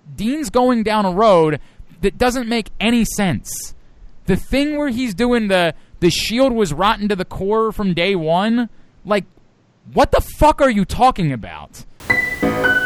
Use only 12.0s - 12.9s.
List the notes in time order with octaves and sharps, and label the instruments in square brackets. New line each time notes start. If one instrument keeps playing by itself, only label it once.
[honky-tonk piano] B6
A1
F#6